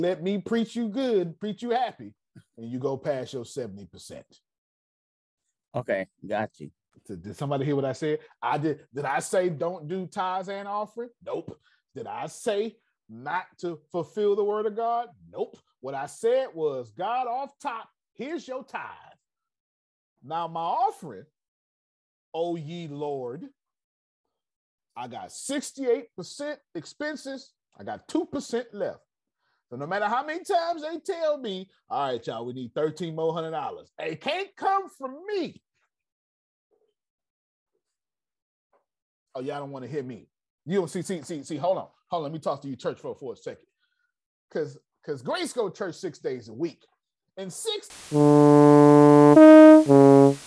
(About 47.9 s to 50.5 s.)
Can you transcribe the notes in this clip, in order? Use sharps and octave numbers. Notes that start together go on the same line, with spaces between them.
D3
D#4
C#3